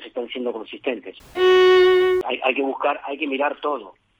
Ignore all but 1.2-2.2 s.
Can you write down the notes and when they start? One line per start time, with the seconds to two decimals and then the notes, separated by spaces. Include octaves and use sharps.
1.37 F#4